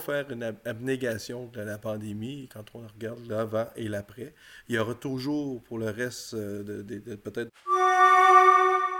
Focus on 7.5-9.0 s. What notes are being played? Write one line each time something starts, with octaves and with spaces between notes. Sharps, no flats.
F#4 D6